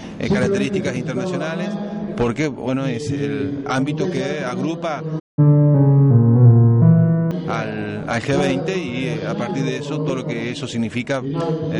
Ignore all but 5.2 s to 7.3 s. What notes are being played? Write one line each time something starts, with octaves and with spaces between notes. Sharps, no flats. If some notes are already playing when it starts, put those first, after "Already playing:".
D3
C#3
A#2
B2
A#2
E3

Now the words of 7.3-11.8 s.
al, G20 y a partir de eso todo lo que eso significa